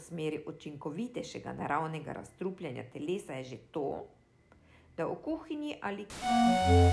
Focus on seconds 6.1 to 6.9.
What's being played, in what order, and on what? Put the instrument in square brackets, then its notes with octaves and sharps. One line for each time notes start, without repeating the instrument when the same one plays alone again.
[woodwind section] A#3 [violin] F#5
[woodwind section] F#3
F2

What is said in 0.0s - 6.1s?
smeri učinkovitejšega naravnega razstrupljanja telesa je že to, da v kuhinji ali